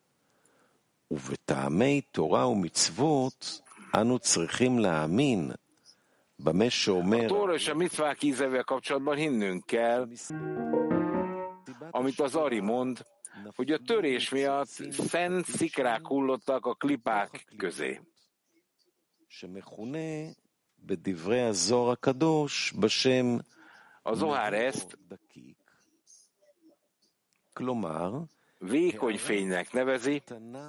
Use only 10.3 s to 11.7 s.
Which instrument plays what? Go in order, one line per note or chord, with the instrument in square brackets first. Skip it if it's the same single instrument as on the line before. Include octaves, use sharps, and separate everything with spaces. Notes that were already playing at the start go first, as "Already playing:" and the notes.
Already playing: [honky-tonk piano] D#3
[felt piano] F#4
A#3
A#4
[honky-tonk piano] F3 [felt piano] D#4
[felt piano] F#4
[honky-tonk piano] F#3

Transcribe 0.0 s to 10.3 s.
ובטעמי תורה ומצוות אנו צריכים להאמין. A tóra és a mitvák ízevel kapcsolatban hinnünk kell,